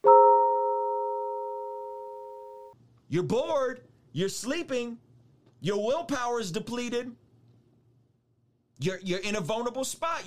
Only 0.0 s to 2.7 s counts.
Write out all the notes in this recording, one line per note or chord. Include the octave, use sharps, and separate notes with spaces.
G#4 C5 A#5 E6